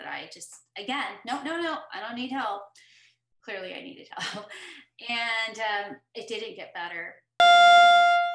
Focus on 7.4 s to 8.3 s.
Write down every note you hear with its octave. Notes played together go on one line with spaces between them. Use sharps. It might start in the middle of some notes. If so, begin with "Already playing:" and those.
Already playing: F5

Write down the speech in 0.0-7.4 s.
But I just, again, no, no, no, I don't need help. Clearly I needed help. And um, it didn't get better.